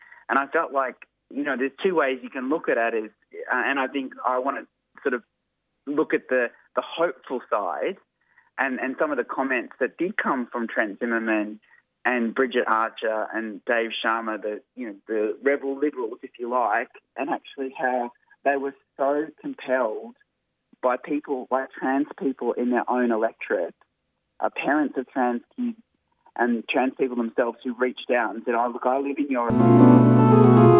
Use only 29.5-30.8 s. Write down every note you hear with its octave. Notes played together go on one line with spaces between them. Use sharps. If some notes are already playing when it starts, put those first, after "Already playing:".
Already playing: B2 A3
C#4 F4
B3 D4
A4
G#4
F#4
F4 G#4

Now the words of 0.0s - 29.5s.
And I felt like, you know, there's two ways you can look at it. Is, uh, and I think I want to sort of look at the, the hopeful side and, and some of the comments that did come from Trent Zimmerman and Bridget Archer and Dave Sharma, the you know the rebel liberals, if you like, and actually how they were so compelled by people, by trans people in their own electorate, uh, parents of trans kids and trans people themselves who reached out and said, oh, look, I live in your